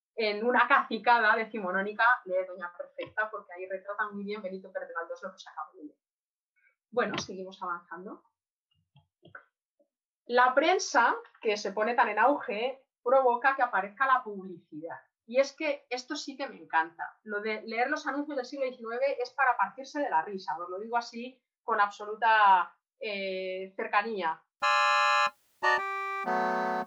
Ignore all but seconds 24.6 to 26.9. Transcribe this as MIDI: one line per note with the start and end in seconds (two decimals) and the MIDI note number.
24.63 25.26 74
24.63 25.26 80
24.63 25.26 84
24.63 25.26 88
24.63 25.26 89
25.63 25.77 66
25.63 25.77 74
25.63 25.77 75
25.63 25.77 81
25.63 25.77 82
25.78 26.23 67
25.78 26.23 79
26.25 26.82 54
26.25 26.82 57
26.25 26.82 59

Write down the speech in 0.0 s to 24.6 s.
en una cacicada decimonónica, lee Doña Perfecta, porque ahí retrata muy bien Benito Pérez lo que se acaba de leer. Bueno, seguimos avanzando. La prensa, que se pone tan en auge, provoca que aparezca la publicidad. Y es que esto sí que me encanta. Lo de leer los anuncios del siglo XIX es para partirse de la risa, os lo digo así con absoluta eh, cercanía.